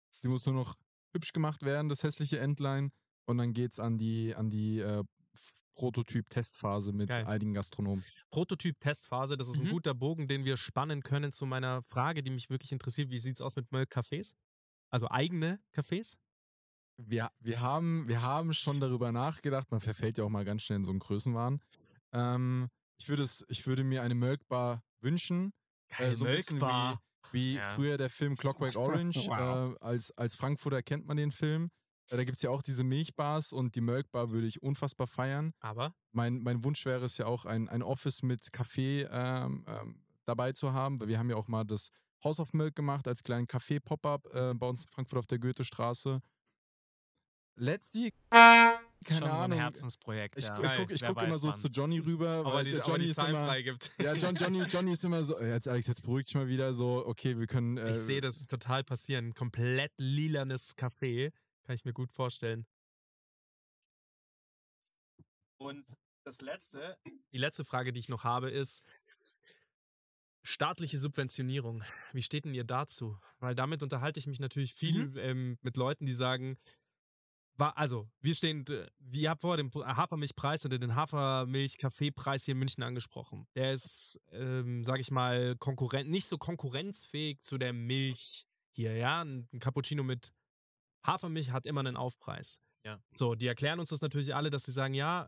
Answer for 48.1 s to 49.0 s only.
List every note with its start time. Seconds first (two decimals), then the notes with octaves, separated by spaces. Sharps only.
48.33 A#3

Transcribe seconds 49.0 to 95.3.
keine Schon so ein Ahnung. Herzensprojekt. ich ja. ich gucke ich guck immer so wann. zu Johnny rüber, aber weil die, der aber Johnny die ist Zahlen immer, freigibt. ja, John, Johnny, Johnny ist immer so, jetzt Alex, jetzt beruhigt dich mal wieder so, okay, wir können. Äh, Ich sehe das total passieren. Ein komplett lilanes Café. Kann ich mir gut vorstellen. Und das letzte, die letzte Frage, die ich noch habe, ist staatliche Subventionierung. Wie steht denn ihr dazu? Weil damit unterhalte ich mich natürlich viel ähm, mit Leuten, die sagen, wa- also, wir stehen, äh, ihr habt vorher den Hafermilchpreis oder den Hafermilch-Kaffeepreis hier in München angesprochen. Der ist, ähm, sage ich mal, konkurrent, nicht so konkurrenzfähig zu der Milch hier, ja. Ein Cappuccino mit Hafermilch hat immer einen Aufpreis. Ja. So, die erklären uns das natürlich alle, dass sie sagen, ja,